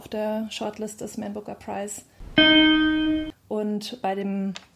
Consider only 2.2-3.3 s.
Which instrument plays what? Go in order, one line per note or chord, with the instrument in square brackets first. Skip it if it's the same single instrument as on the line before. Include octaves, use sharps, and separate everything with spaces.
[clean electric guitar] D#4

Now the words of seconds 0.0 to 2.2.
auf der Shortlist des Man Booker Prize.